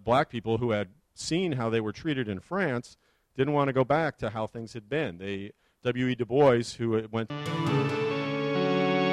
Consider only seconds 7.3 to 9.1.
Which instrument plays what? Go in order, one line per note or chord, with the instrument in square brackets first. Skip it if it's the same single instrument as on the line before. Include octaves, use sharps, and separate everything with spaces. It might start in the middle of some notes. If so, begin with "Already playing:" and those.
Already playing: [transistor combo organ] D3
[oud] E3
[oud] C#3 [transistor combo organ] A3
[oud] D3
[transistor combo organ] C#4
F#3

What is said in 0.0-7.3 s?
black people who had seen how they were treated in France didn't want to go back to how things had been. They, W.E. Du Bois, who went